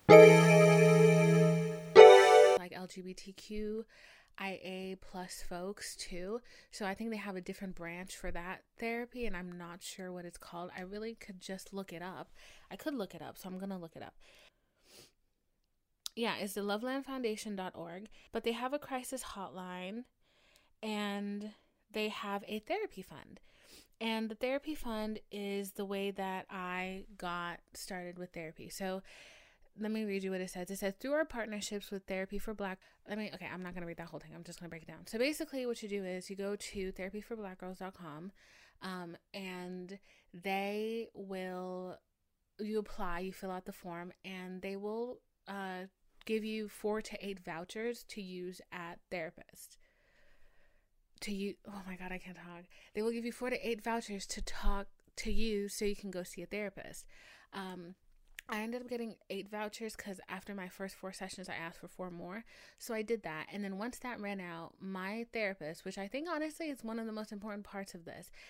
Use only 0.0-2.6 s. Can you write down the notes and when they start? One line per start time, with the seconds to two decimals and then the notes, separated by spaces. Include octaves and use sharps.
0.09 E3 G#4 A4 D#5 D7
1.96 G4 A4 B4 D5 F#5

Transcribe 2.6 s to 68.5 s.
like LGBTQ IA plus folks too. So I think they have a different branch for that therapy and I'm not sure what it's called. I really could just look it up. I could look it up, so I'm to look it up. Yeah, it's the lovelandfoundation.org, but they have a crisis hotline and they have a therapy fund. And the therapy fund is the way that I got started with therapy. So let me read you what it says. It says through our partnerships with Therapy for Black. Let me okay, I'm not gonna read that whole thing. I'm just gonna break it down. So basically, what you do is you go to therapyforblackgirls.com, um, and they will you apply, you fill out the form, and they will uh give you four to eight vouchers to use at therapist. To you, oh my god, I can't talk. They will give you four to eight vouchers to talk to you so you can go see a therapist. Um, I ended up getting eight vouchers because after my first four sessions, I asked for four more. So I did that. And then once that ran out, my therapist, which I think honestly is one of the most important parts of this,